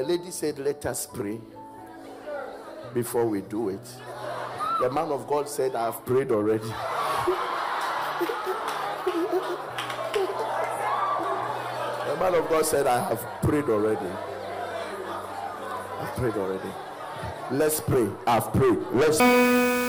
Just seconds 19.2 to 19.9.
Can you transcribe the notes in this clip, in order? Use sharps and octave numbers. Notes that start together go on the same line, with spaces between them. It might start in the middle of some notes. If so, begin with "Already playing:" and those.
Already playing: B3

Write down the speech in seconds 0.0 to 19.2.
lady said let us pray before we do it. The man of god said i have prayed already. The man of god said i have prayed already prayed already Let's pray. I've prayed. Let's